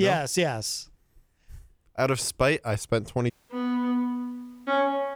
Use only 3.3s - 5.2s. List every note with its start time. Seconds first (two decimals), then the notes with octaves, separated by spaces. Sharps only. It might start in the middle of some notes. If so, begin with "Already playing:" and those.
3.52 B3
4.68 C#4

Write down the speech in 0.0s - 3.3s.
know? Yes, yes. Out of spite, I spent twenty